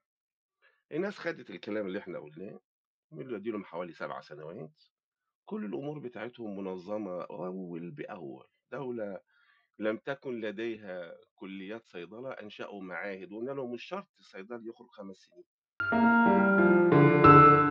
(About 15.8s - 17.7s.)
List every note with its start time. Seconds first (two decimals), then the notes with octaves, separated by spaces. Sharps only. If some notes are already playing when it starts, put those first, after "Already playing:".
Already playing: F6
15.92 A#3
16.26 G3
16.58 F3
16.92 D3
17.24 D3 E6